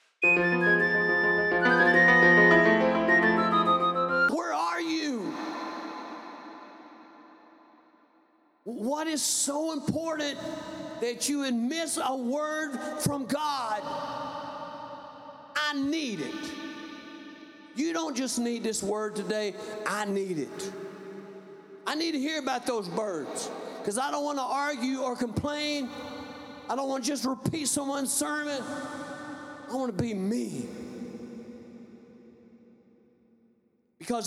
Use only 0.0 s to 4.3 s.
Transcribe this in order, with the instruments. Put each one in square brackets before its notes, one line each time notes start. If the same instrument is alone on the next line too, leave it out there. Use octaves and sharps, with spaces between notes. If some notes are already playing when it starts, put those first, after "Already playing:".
[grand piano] F3 [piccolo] D#7
[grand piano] F3 [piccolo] A6
[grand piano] B3
[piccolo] G#6
[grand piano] G#3
[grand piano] F3 [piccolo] A6
[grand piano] G#3
F3
G#3
G#3
F3
[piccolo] F#6
[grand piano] B3 [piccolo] G6
[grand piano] F3 [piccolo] G#6
[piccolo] A6
[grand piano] F3 [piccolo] A#6
[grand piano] B3
F3
G#3
E4
A3
C4
E4
[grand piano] F3 [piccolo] A#6
[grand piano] A3 [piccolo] A6
[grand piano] F3 [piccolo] E6
[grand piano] E4 [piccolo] D#6
[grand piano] C4 [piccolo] D#6
[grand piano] F3 [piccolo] D#6
[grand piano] C4 [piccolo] E6
[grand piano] C4 [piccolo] F6